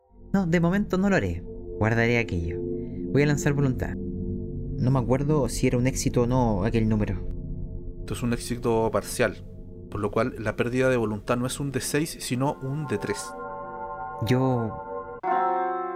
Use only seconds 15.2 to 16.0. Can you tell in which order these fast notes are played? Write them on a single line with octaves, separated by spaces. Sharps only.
F#3 F4 C4